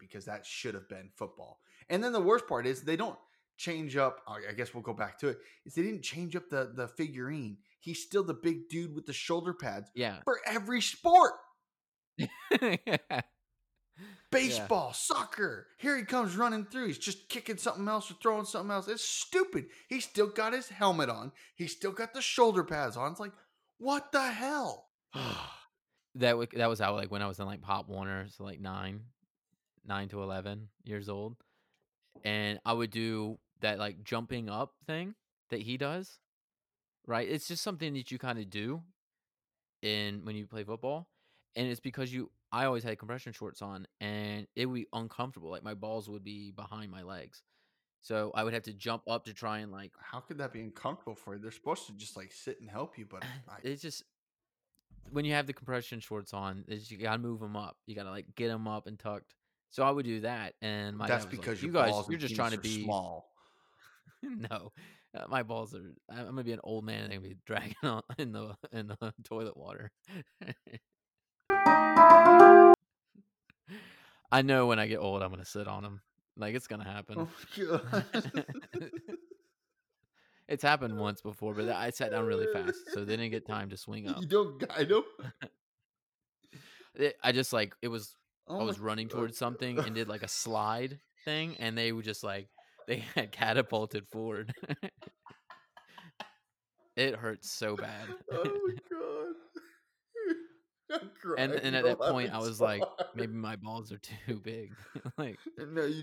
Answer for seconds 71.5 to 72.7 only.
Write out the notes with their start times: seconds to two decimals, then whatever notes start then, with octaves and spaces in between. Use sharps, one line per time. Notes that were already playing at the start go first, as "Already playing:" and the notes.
Already playing: G4
71.66 D#4
71.96 E4
72.10 E4
72.25 F4
72.39 G4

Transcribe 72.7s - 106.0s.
I know when I get old, I'm gonna sit on them. Like it's gonna happen. Oh, God. It's happened once before, but I sat down really fast, so they didn't get time to swing up. you don't guide them. I just like it was Oh I was running God. towards something and did like a slide thing, and they were just like they had catapulted forward. it hurts so bad. Oh my god. And and at that point, I was like, maybe my balls are too big. like, uh, No, you